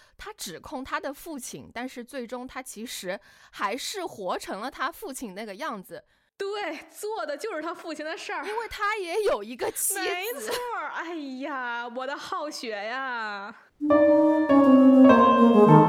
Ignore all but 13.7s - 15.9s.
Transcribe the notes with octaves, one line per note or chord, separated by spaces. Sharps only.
D4
D#4 D5
D#4
C#4 C#5
C4
C4
C4
C#5
A#3 C5
A#3
G#3
D#3 A4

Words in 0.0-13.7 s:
他指控他的父亲，但是最终他其实还是活成了他父亲那个样子。对，做的就是他父亲的事儿，因为他也有一个妻子。没错，哎呀，我的好学呀。